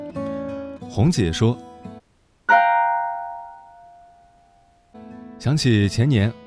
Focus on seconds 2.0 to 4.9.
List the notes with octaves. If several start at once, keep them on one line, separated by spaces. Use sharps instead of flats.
F5 G5 A#5 F#6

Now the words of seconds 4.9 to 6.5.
想起前年